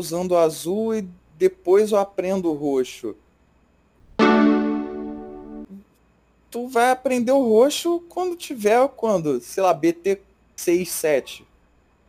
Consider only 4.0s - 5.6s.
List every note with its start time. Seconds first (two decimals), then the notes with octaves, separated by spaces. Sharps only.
4.19 A3 D4 F#4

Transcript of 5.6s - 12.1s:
Tu vai aprender o roxo quando tiver, quando, sei lá, BT 6, 7.